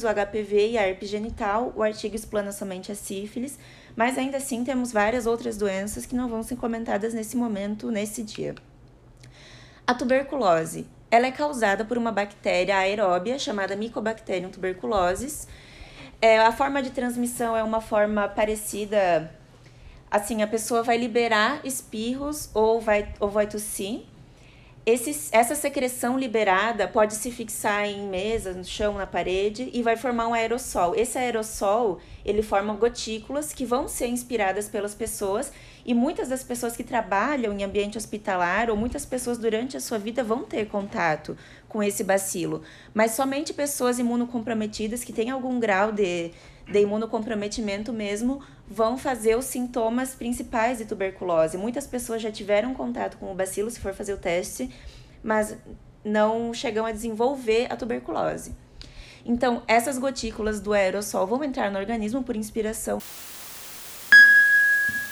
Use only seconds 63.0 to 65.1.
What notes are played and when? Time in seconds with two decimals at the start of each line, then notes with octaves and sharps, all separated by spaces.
64.12 G#6